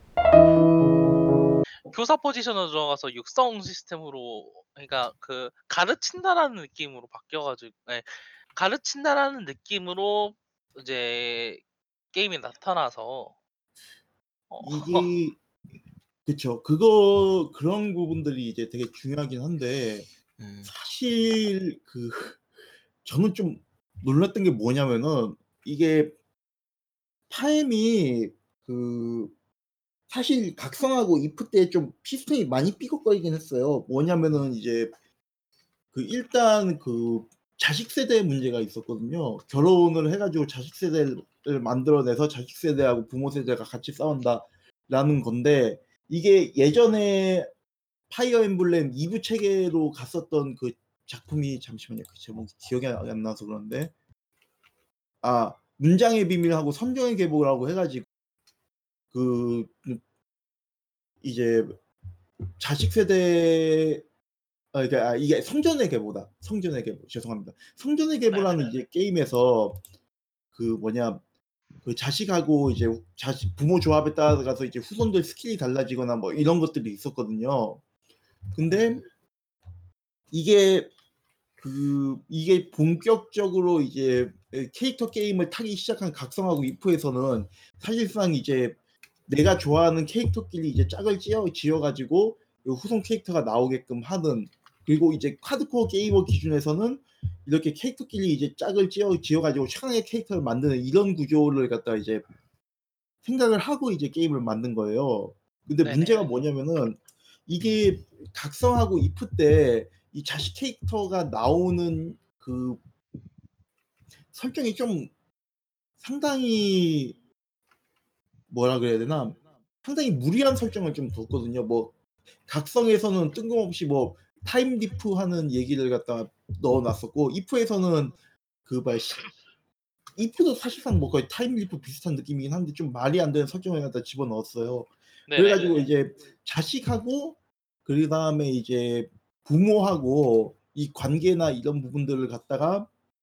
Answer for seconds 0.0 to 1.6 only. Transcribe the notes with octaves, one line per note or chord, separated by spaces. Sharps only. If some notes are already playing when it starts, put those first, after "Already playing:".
F5
E5
E3 D#5
E3
C#3
C#3
C#3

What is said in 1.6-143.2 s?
교사 포지션으로 들어가서 육성 시스템으로 그러니까 그 가르친다라는 느낌으로 바뀌어가지고 네, 가르친다라는 느낌으로 이제 게임이 나타나서 어, 이게 그쵸. 그거 그런 부분들이 이제 되게 중요하긴 한데 네. 사실 그 저는 좀 놀랐던 게 뭐냐면은 이게 타임이 그 사실 각성하고 이프 때 좀 시스템이 많이 삐걱거리긴 했어요. 뭐냐면은 이제 그 일단 그 자식 세대 문제가 있었거든요. 결혼을 해가지고 자식 세대를 만들어내서 자식 세대하고 부모 세대가 같이 싸운다라는 건데 이게 예전에 파이어 엠블렘 2부 체계로 갔었던 그 작품이 잠시만요. 그 제목이 기억이 안 나서 그런데 아 문장의 비밀하고 선정의 계보라고 해가지고 그 이제 자식 세대 아, 이게, 아, 이게 성전의 계보다 성전의 계보 죄송합니다. 성전의 계보라는 이제 게임에서 그 뭐냐 그 자식하고 이제 자식 부모 조합에 따라서 이제 후손들 스킬이 달라지거나 뭐 이런 것들이 있었거든요. 근데 이게 그 이게 본격적으로 이제 캐릭터 게임을 타기 시작한 각성하고 이프에서는 사실상 이제 내가 좋아하는 캐릭터끼리 이제 짝을 지어 지어가지고 후손 캐릭터가 나오게끔 하는 그리고 이제 카드코어 게이머 기준에서는 이렇게 캐릭터끼리 이제 짝을 지어 지어가지고 최강의 캐릭터를 만드는 이런 구조를 갖다 이제 생각을 하고 이제 게임을 만든 거예요. 근데 네네. 문제가 뭐냐면은 이게 각성하고 이프 때 이 자식 캐릭터가 나오는 그 설정이 좀 상당히 뭐라 그래야 되나 상당히 무리한 설정을 좀 뒀거든요. 뭐 각성에서는 뜬금없이 뭐 time leap 하는 얘기를 갖다 넣어놨었고 이프에서는 그뭐 이프도 사실상 뭐 거의 time leap 비슷한 느낌이긴 한데 좀 말이 안 되는 설정을 갖다 집어 넣었어요. 그래가지고 이제 자식하고 그 다음에 이제 부모하고 이 관계나 이런 부분들을 갖다가